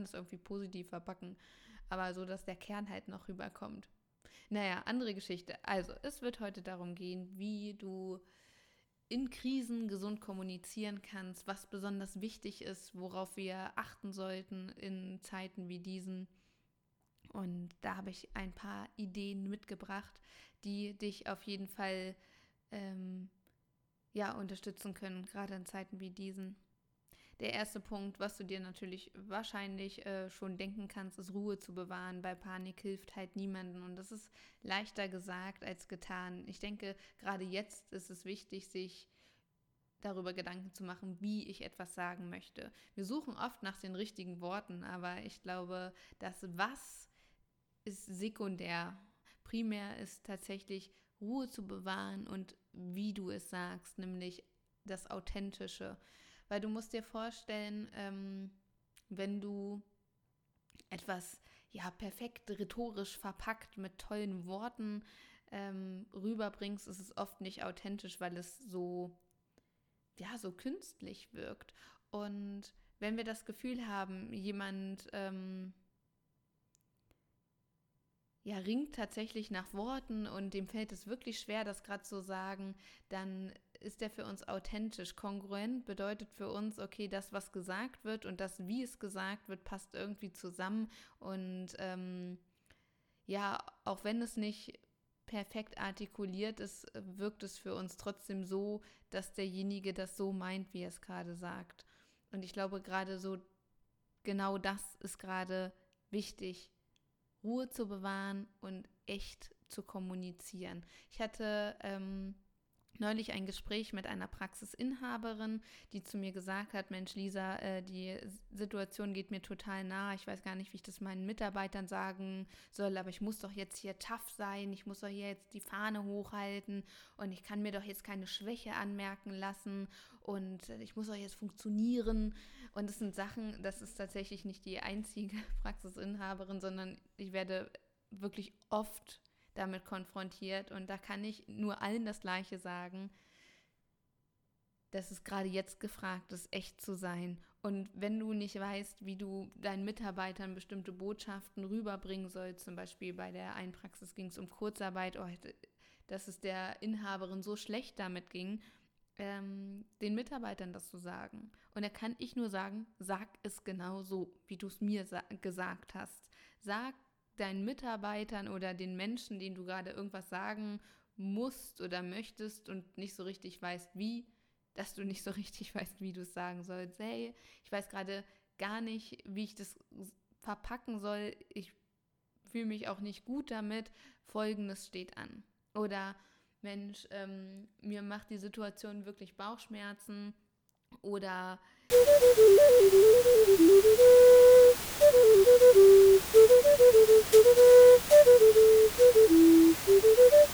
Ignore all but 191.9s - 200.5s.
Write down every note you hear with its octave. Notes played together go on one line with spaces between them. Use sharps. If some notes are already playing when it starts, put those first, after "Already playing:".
B4
D5
B4
A4
G4
D5
B4
G4
G4
A4
B4
B4
A4
G4
E4
G4
A4
B4
D5
B4
A4
G4
B4
B4
G4
A4
B4
D5
B4
A4
A4
A4
B4
B4
D5
B4
A4
A4
B4
A4
E4
G4
A4
B4
D5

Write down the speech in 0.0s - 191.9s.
das irgendwie positiv verpacken, aber so, dass der Kern halt noch rüberkommt. Naja, andere Geschichte. Also, es wird heute darum gehen, wie du in Krisen gesund kommunizieren kannst, was besonders wichtig ist, worauf wir achten sollten in Zeiten wie diesen. Und da habe ich ein paar Ideen mitgebracht, die dich auf jeden Fall ähm, ja, unterstützen können, gerade in Zeiten wie diesen. Der erste Punkt, was du dir natürlich wahrscheinlich äh, schon denken kannst, ist Ruhe zu bewahren. Bei Panik hilft halt niemanden und das ist leichter gesagt als getan. Ich denke, gerade jetzt ist es wichtig, sich darüber Gedanken zu machen, wie ich etwas sagen möchte. Wir suchen oft nach den richtigen Worten, aber ich glaube, das Was ist sekundär. Primär ist tatsächlich Ruhe zu bewahren und wie du es sagst, nämlich das Authentische. Weil du musst dir vorstellen, ähm, wenn du etwas ja perfekt rhetorisch verpackt mit tollen Worten ähm, rüberbringst, ist es oft nicht authentisch, weil es so ja so künstlich wirkt. Und wenn wir das Gefühl haben, jemand ähm, ja, ringt tatsächlich nach Worten und dem fällt es wirklich schwer, das gerade zu sagen, dann ist der für uns authentisch. Kongruent bedeutet für uns, okay, das, was gesagt wird und das, wie es gesagt wird, passt irgendwie zusammen. Und ähm, ja, auch wenn es nicht perfekt artikuliert ist, wirkt es für uns trotzdem so, dass derjenige das so meint, wie er es gerade sagt. Und ich glaube, gerade so, genau das ist gerade wichtig, Ruhe zu bewahren und echt zu kommunizieren. Ich hatte ähm, neulich ein Gespräch mit einer Praxisinhaberin, die zu mir gesagt hat, Mensch, Lisa, äh, die Situation geht mir total nah. Ich weiß gar nicht, wie ich das meinen Mitarbeitern sagen soll, aber ich muss doch jetzt hier tough sein. Ich muss doch hier jetzt die Fahne hochhalten und ich kann mir doch jetzt keine Schwäche anmerken lassen und ich muss doch jetzt funktionieren. Und das sind Sachen, das ist tatsächlich nicht die einzige Praxisinhaberin, sondern ich werde wirklich oft damit konfrontiert. Und da kann ich nur allen das Gleiche sagen. Das ist gerade jetzt gefragt ist, echt zu sein. Und wenn du nicht weißt, wie du deinen Mitarbeitern bestimmte Botschaften rüberbringen sollst, zum Beispiel bei der einen Praxis ging es um Kurzarbeit, oh, dass es der Inhaberin so schlecht damit ging, ähm, den Mitarbeitern das zu sagen. Und da kann ich nur sagen, sag es genau so, wie du es mir gesagt hast. Sag deinen Mitarbeitern oder den Menschen, denen du gerade irgendwas sagen musst oder möchtest und nicht so richtig weißt, wie, dass du nicht so richtig weißt, wie du es sagen sollst. Hey, ich weiß gerade gar nicht, wie ich das verpacken soll. Ich fühle mich auch nicht gut damit. Folgendes steht an. Oder Mensch, ähm, mir macht die Situation wirklich Bauchschmerzen. Oder